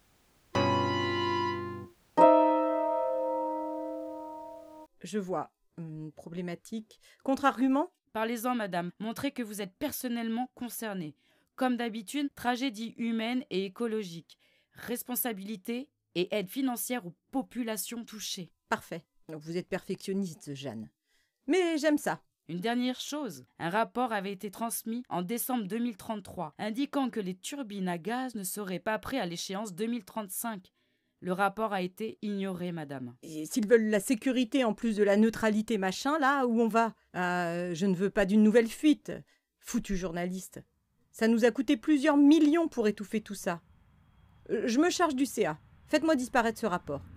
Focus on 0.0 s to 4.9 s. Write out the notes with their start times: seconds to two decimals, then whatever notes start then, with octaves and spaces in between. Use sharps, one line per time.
0.55 G2 B2 C#4 F4 B5
2.17 D#4 C5 D5 E5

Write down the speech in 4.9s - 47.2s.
Je vois. Hum, problématique. Contre-argument? Parlez-en, madame. Montrez que vous êtes personnellement concernée. Comme d'habitude, tragédie humaine et écologique. Responsabilité et aide financière aux populations touchées. Parfait. Vous êtes perfectionniste, Jeanne. Mais j'aime ça. Une dernière chose, un rapport avait été transmis en décembre 2033 indiquant que les turbines à gaz ne seraient pas prêts à l'échéance 2035. Le rapport a été ignoré, madame. Et s'ils veulent la sécurité en plus de la neutralité machin, là où on va? Ah, Je ne veux pas d'une nouvelle fuite. Foutu journaliste. Ça nous a coûté plusieurs millions pour étouffer tout ça. Euh, Je me charge du CA. Faites-moi disparaître ce rapport.